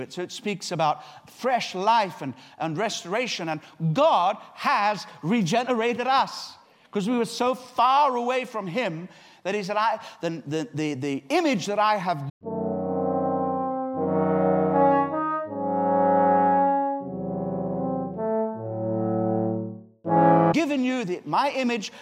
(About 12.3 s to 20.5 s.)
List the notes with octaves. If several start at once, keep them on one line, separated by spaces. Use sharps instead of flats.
F#2 D#3 F#3 A3
C4
F#2 D#3 F#3
C#4
D#4
G#2 F#3 C#4
E2 C3 F#3
C4
A3
A2 F#3
G#2 E3 C#4